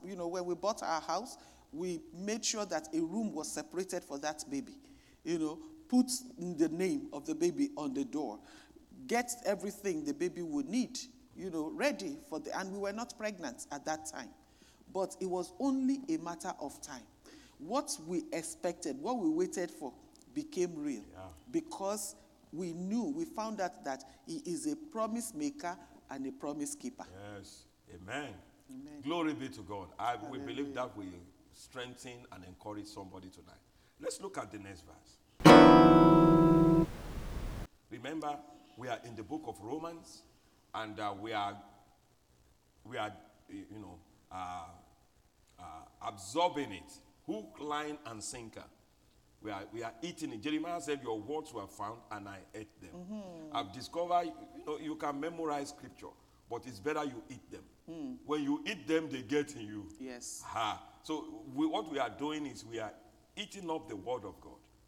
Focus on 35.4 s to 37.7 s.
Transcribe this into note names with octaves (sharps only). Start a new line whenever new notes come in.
D#3 F3 F#3 B3 D4 E4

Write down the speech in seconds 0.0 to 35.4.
You know, when we bought our house, we made sure that a room was separated for that baby. You know, put the name of the baby on the door get everything the baby would need, you know, ready for the, and we were not pregnant at that time. But it was only a matter of time. What we expected, what we waited for, became real Yeah. because we knew, we found out that he is a promise maker and a promise keeper. Yes. Amen. Amen. Glory be to God. I, we believe that will strengthen and encourage somebody tonight. Let's look at the next verse.